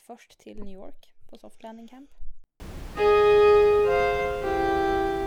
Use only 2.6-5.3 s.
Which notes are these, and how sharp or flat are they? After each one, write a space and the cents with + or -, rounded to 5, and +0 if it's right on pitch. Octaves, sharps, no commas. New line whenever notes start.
G#4 +0 D#5 +0
C5 +0 F5 +0
E4 +15 G4 +0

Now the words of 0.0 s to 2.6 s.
först till New York på soft landing camp.